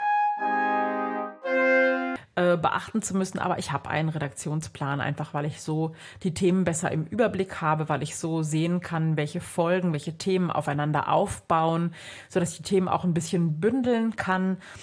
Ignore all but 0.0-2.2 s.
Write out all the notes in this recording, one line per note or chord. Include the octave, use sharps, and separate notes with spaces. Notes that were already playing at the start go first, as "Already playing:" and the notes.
Already playing: G#5
G#3 C4 D#4 G4 G#5
C4 F4 C5